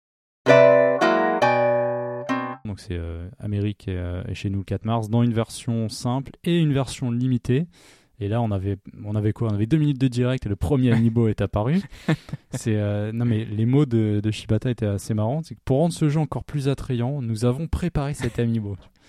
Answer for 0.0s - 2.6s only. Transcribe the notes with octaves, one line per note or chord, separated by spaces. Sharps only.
C3 C4 B4 D5 E5
F#3 G#3 A#3 E4 F#4
B2 D5 G5 G#5
B2 C4